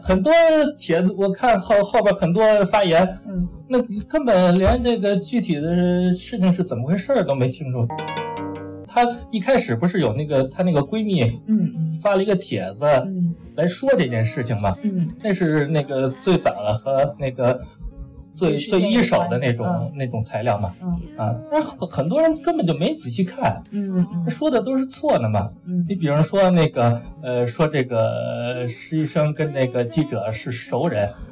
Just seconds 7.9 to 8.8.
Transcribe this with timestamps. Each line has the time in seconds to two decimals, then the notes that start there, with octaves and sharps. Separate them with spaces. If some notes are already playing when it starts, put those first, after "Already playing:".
Already playing: G2 D#3
7.98 A#3 B4
8.08 C#5
8.17 A#3 B4
8.37 G2
8.55 G2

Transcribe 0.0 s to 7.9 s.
很多帖子我看后后边很多发言，嗯，那根本连这个具体的事情是怎么回事都没清楚。